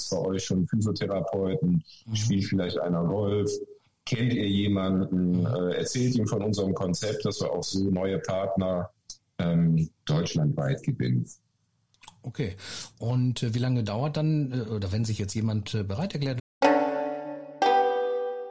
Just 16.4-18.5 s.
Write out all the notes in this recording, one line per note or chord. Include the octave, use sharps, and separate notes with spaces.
D3 C#4
B3 G4